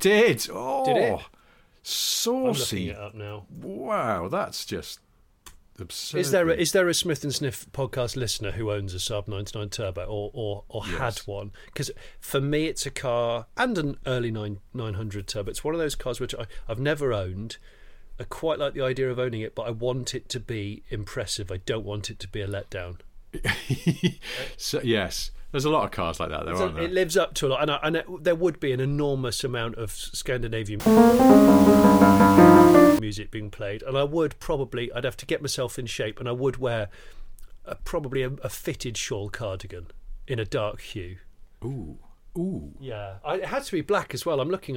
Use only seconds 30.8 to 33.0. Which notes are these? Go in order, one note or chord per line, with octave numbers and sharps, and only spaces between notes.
A3
A#3
B3
C4
G#3 C#4
G2
G#3
G2
G2
G2
F3 D#4
F3
D4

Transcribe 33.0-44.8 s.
music being played, and I would probably I'd have to get myself in shape, and I would wear a, probably a, a fitted shawl cardigan in a dark hue. Ooh, ooh. Yeah, I, it had to be black as well. I'm looking